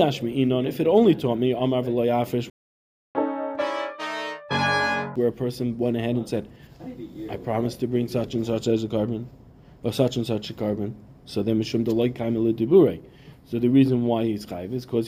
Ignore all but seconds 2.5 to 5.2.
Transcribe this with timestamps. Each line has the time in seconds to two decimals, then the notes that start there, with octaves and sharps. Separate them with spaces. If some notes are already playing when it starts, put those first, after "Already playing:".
3.15 C#4 D#4 A4
3.59 G#2 C#4 E4 D5
3.99 D#3 A3 D#4
4.50 F#1 C#3 D4 G#5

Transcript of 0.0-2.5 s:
Iyashmi Inon, if it only taught me Amar Yafish,